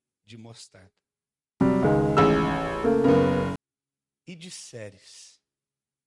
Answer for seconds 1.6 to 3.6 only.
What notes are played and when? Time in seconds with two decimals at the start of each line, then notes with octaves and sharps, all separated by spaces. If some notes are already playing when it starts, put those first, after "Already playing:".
1.61 C3 F#3 G3
1.82 C#2 D#3 G#3
2.17 A1 G#4 E6
2.84 C#3 A3 A#3
3.04 F#1 C#3 B3 A#4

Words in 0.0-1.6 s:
de mostarda,